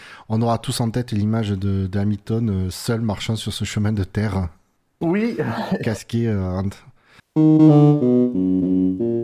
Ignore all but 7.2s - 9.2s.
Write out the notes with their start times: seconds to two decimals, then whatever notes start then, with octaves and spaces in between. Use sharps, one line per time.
7.36 D#3
7.59 D#3
7.69 D3
8.01 B2
8.34 F#2
8.61 F2
8.66 F#2
9.00 A#2